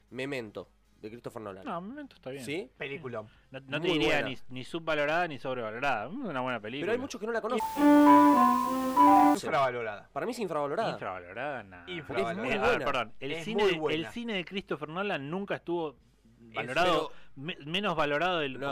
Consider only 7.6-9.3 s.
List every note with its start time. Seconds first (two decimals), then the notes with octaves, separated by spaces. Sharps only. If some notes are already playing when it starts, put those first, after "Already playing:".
Already playing: A5
7.77 D4
7.96 A5
8.06 B5
8.36 B3 C6
8.67 C4
8.97 D4 B5
9.07 G5
9.16 F#5